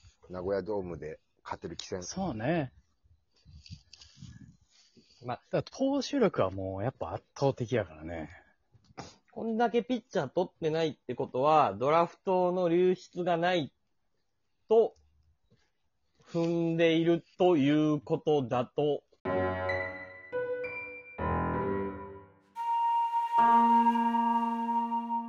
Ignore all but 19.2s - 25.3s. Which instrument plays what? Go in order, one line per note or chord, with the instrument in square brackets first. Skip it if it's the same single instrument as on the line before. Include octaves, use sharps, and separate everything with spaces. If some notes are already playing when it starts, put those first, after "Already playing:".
[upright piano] F#2
B6
B4
D7
E1
G2
[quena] A#5
[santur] A#3